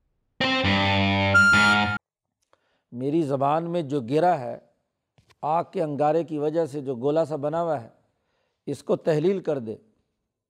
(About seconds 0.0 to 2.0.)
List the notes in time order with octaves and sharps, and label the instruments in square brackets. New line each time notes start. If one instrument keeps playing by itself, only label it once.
[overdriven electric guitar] C4 C5
G2
[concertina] F6
[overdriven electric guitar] G#2